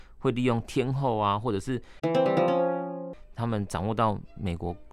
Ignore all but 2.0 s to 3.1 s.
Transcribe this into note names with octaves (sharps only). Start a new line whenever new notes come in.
E3
C4
G3
F3
C#4